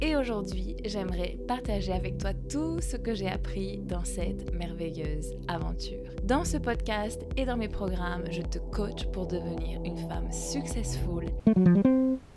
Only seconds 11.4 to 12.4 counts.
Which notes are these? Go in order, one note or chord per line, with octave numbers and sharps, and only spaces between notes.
A3
F#3
F3
G3
C4